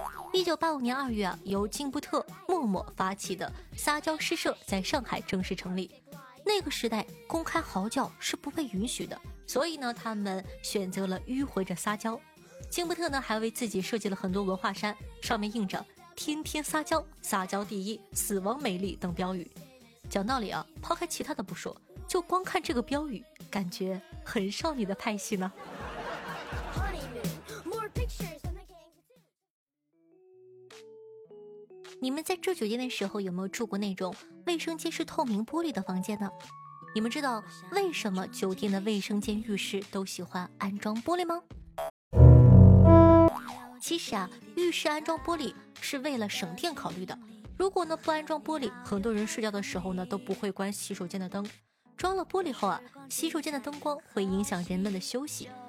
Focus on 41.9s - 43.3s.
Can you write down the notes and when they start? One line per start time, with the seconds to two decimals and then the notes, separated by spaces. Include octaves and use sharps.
42.15 D#2 B2
42.47 F#1
42.86 E4